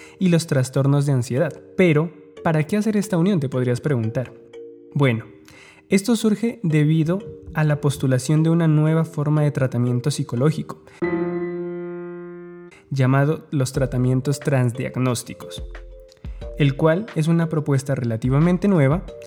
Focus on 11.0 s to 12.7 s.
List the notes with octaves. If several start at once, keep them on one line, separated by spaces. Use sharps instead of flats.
F3 B6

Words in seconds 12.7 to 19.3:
llamado los tratamientos transdiagnósticos el cual es una propuesta relativamente nueva